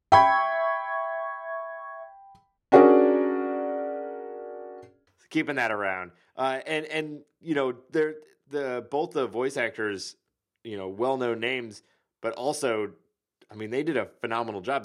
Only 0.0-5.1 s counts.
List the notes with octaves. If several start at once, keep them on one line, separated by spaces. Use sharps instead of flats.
E5 G5 B5 C#6 G#6
C#4 D4 F#4 G#4 A#4 D5